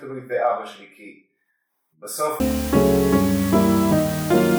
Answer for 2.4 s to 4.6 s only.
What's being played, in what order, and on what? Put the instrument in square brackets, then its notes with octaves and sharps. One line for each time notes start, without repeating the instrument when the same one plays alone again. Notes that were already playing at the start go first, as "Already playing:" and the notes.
Already playing: [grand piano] D2 [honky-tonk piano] C4
[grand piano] C#3 F#3 A3 [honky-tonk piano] C#4
[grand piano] G2 [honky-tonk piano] C#4
[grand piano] E3 G3 A#3 [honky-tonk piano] E4
[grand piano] D#3 [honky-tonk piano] D#4
[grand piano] F#3 A#3 C#4 [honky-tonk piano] F4